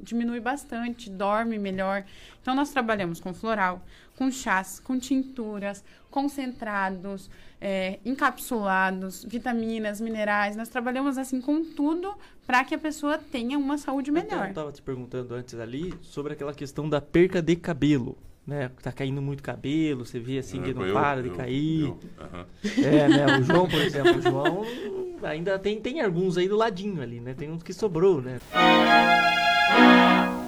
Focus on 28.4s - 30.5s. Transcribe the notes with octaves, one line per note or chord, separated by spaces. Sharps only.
F3 A#3 D#4 D#5 F#5
F5 G#5
F#3 B3 D#4